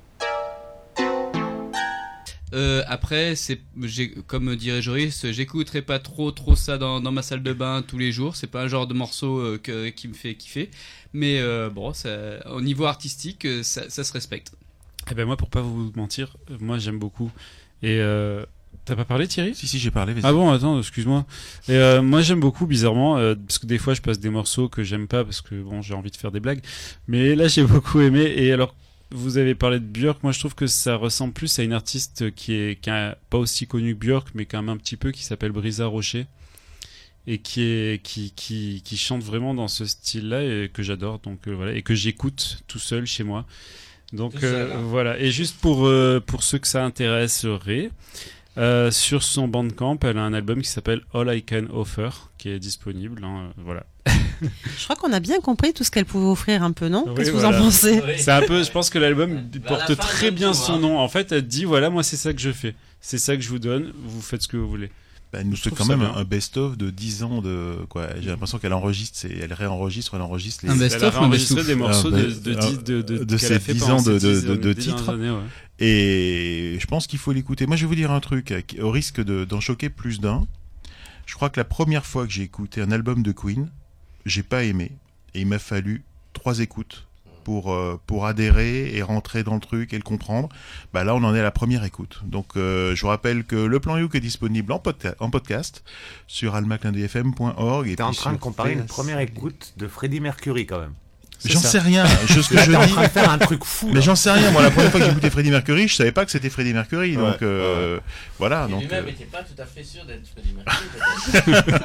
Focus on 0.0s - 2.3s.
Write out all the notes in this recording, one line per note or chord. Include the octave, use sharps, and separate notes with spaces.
A#4 D5 E5 G#5
C4 F#4 B4 C5 A5 A#5
E3 A3 C4
G5 A5 A#5 F#6 G#6